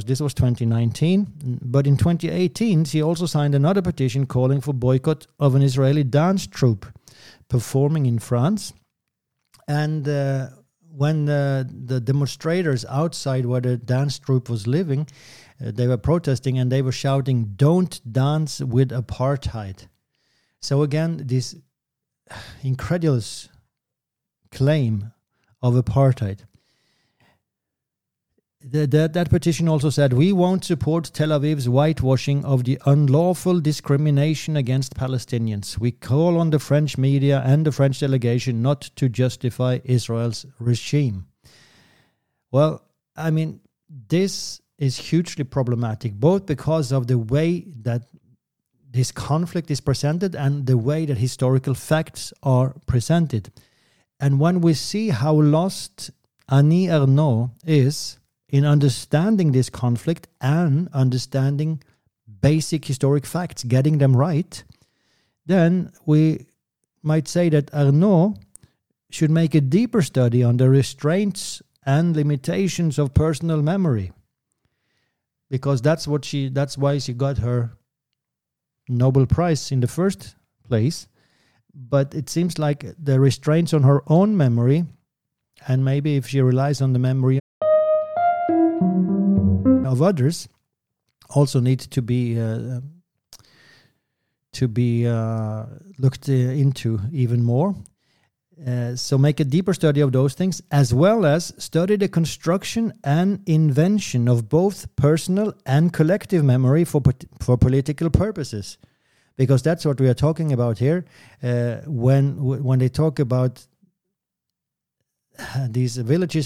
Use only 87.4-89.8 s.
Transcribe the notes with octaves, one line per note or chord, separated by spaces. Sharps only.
D#5
F5
E4
F#3
G3
F#2
C4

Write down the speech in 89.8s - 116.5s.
of others, also need to be uh, to be uh, looked uh, into even more. So make a deeper study of those things as well as study the construction and invention of both personal and collective memory for for political purposes because that's what we are talking about here uh, when when they talk about these villages